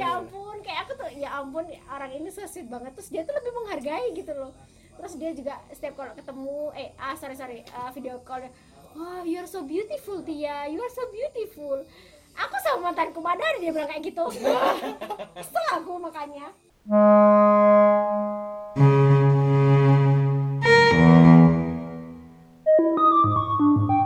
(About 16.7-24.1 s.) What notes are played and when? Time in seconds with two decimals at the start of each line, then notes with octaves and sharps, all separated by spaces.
16.88 G#3
18.78 C#3
19.34 C#3
20.64 A#4
20.96 E2
22.66 D#5
22.79 E4
22.97 D#6
23.12 D6
23.24 G#2
23.36 C#6
23.60 D4
23.76 G#2
23.89 G5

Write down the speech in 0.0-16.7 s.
ya ampun. Kayak aku tuh ya ampun orang ini so sweet banget. Terus dia tuh lebih menghargai gitu loh. Terus dia juga setiap kalau ketemu eh ah sorry sorry ah, video call wah you are so beautiful Tia. You are so beautiful aku sama mantanku Madari dia bilang kayak gitu. Kesel aku makanya.